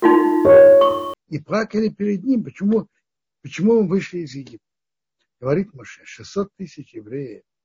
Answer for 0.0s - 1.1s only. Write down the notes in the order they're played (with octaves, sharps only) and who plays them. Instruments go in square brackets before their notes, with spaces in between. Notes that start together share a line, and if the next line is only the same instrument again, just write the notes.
[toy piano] D#4 F4 F#4
[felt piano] C#5
[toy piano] C#6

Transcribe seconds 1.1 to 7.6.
и плакали перед ним. Почему, почему вы вышли из Египта? Говорит Моше, 600 тысяч евреев,